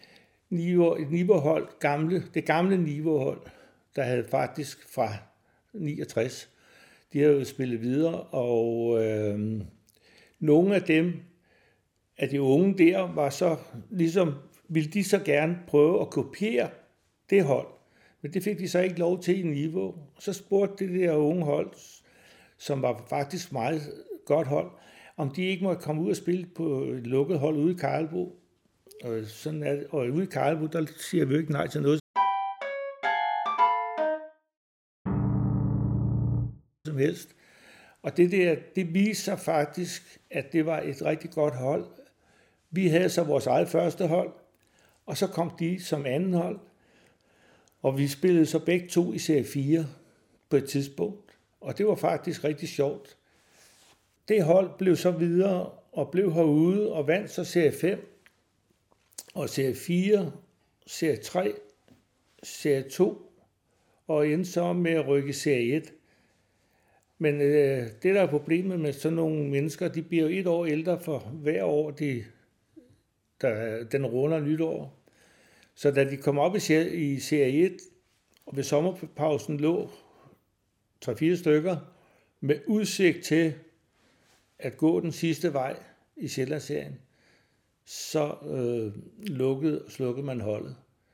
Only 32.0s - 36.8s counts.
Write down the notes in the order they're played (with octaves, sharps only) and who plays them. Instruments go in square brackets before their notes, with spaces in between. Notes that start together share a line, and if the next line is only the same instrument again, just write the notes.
[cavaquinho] G5 B5
C#5
F5 F#5 G#5 A5
D6
A4 F5 B5
D#4
[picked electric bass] D#1 A#1 D3 G3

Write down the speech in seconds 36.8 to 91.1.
som helst. Og det der, det viser faktisk, at det var et rigtig godt hold. Vi havde så vores eget første hold, og så kom de som anden hold, og vi spillede så begge to i serie 4 på et tidspunkt. Og det var faktisk rigtig sjovt. Det hold blev så videre og blev herude og vandt så serie 5, og serie 4, serie 3, serie 2, og endte så med at rykke serie 1. Men øh, det, der er problemet med sådan nogle mennesker, de bliver jo et år ældre for hver år, de, der, den runder nytår. Så da de kom op i serie, 1, og ved sommerpausen lå 3-4 stykker, med udsigt til at gå den sidste vej i Sjællandsserien, så øh, lukkede og slukkede man holdet.